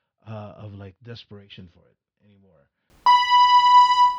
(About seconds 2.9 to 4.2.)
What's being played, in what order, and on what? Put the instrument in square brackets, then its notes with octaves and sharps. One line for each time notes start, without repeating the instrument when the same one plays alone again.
[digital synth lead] B5